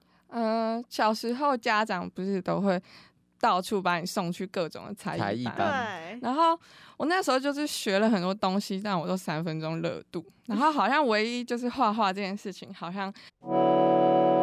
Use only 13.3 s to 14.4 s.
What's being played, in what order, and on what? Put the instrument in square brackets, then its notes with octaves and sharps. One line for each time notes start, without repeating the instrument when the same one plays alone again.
[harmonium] D3 F#3 B3 E4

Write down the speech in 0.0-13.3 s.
呃，小时候家长不是都会到处把你送去各种的才才艺艺班。对，然后我那时候就是学了很多东西，但我都三分钟热度。然后好像唯一就是画画这件事情，好像